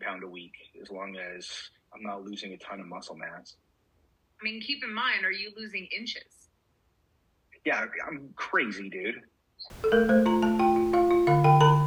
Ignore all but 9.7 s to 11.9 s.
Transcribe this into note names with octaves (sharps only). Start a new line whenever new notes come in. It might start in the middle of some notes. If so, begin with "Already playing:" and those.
A4
A3 A#4
A3 C5
F4 A#5
A3 A5
F4 G5
F4
F4 F5
F4
D3 F5
D3 G5
D3 A#5